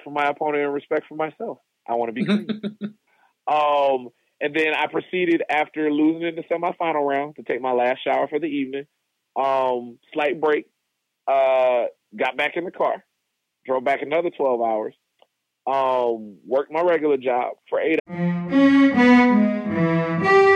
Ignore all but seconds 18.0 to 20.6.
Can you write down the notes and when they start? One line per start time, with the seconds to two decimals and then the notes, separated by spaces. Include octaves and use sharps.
18.12 F3
18.49 C#4
18.96 B3
19.30 G#3
19.71 E3
20.22 G4